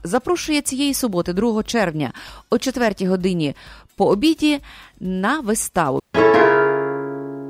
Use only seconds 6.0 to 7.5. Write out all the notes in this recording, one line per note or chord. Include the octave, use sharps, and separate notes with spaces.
C#4 E4 A4 C#5
C#3 E4 F4 A#4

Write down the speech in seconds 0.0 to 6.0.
запрошує цієї суботи, 2 червня, о 4 годині по обіді на виставу